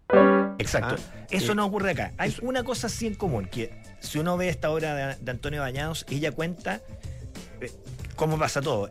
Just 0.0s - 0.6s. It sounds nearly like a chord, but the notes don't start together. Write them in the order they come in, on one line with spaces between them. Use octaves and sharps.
B4 G3 C#5 C#4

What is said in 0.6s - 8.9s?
Exacto. Ah, Eso eh, no ocurre acá. Hay eso- una cosa sí en común, que si uno ve esta obra de, de Antonio Bañados, ella cuenta cómo pasa todo.